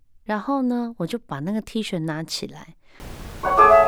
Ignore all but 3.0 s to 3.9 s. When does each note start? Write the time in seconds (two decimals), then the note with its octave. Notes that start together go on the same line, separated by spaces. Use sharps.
3.43 C#5 F#5 C#6
3.57 A3 G#4 D6
3.70 E5